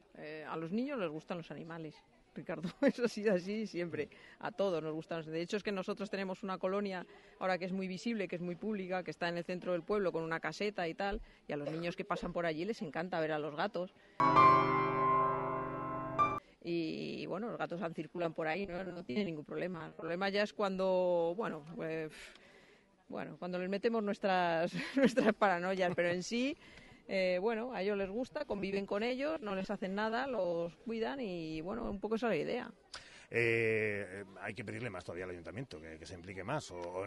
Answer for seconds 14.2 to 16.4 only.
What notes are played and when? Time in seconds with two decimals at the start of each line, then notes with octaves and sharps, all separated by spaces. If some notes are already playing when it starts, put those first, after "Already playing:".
Already playing: C3 D#3 B5 C#6
14.36 C6 D6
16.19 D6